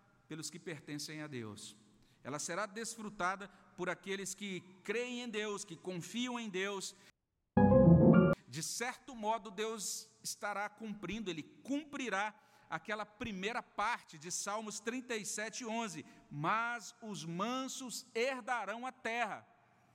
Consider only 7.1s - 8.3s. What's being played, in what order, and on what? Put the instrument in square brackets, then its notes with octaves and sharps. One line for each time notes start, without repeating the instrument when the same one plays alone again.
[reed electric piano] C2 G2 G3 B3 G#5
C2 C5
F2 A#2 D3 E3 F3
D#3 F3 F#3 A3 A#3 C4
C#5 D6 F6